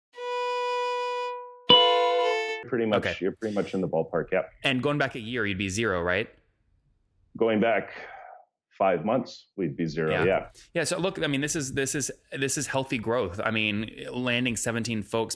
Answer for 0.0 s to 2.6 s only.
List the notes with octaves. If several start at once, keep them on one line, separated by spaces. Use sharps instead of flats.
B4
F4 A4 B4
A4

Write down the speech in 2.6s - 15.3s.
pretty much okay. you're pretty much in the ballpark, yeah. And going back a year, you'd be zero, right? Going back five months we'd be zero. Yeah. yeah. Yeah so look i mean this is this is this is healthy growth. I mean landing 17 folks